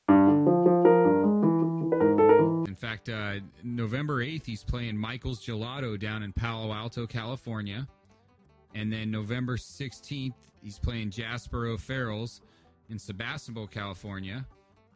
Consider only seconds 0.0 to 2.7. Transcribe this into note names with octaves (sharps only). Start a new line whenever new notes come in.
G2
D3
F3
F3
F3 A#4
G2
G#3
E3
E3
E3
B4
G#2 A#4
G#2 A4
A#4
E3